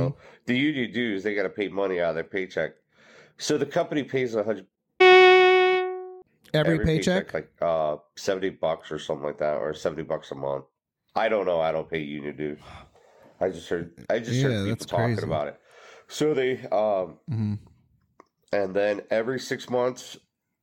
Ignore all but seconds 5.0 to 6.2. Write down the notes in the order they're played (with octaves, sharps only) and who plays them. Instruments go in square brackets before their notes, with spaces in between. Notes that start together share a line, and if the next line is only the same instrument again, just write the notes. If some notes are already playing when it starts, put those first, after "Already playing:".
Already playing: [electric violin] F#4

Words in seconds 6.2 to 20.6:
every, paycheck, like uh seventy bucks or something like that, or seventy bucks a month. I don't know. I don't pay union dues. I just heard. I just Yeah, heard people talking crazy. about it. So they um Mhm. and then every six months